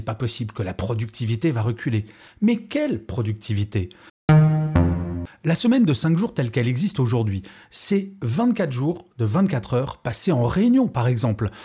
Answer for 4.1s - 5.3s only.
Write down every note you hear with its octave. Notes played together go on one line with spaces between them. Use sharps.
D#3
F2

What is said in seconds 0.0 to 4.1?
pas possible, que la productivité va reculer. Mais quelle productivité?